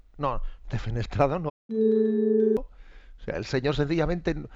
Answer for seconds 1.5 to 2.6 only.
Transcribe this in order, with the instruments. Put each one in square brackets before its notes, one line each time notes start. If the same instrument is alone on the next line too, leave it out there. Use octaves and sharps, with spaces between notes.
[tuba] A3 [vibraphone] A4
[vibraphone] G#4
A4
G#4
G4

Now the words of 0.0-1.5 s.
No, defenestrado no.